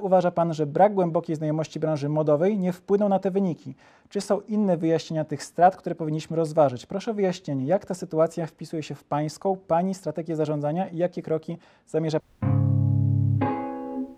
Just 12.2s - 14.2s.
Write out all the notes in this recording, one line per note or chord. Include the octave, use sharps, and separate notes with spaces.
G#2 C#3
C4 E4 G#4 B4 C#5 G#5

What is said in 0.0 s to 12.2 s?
uważa Pan, że brak głębokiej znajomości branży modowej nie wpłynął na te wyniki? Czy są inne wyjaśnienia tych strat, które powinniśmy rozważyć? Proszę o wyjaśnienie, jak ta sytuacja wpisuje się w Pańską, Pani strategię zarządzania i jakie kroki zamierza